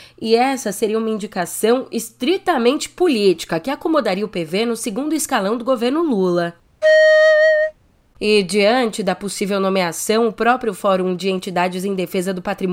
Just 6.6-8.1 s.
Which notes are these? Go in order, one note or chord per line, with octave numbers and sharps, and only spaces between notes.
D#5